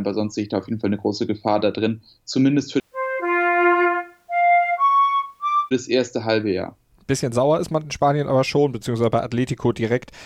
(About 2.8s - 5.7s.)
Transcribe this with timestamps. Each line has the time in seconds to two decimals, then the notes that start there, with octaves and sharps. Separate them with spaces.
2.93 C5
3.21 F4
4.30 F5
4.77 C#6
5.42 D6